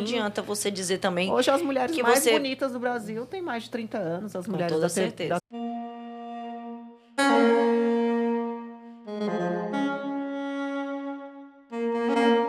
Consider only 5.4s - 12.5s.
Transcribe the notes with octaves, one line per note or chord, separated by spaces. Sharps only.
A#3
C#4
A#3
G#3
G#3
F3
F3
G#3
C#4
C#4
A#3
A#3
C#4
A#3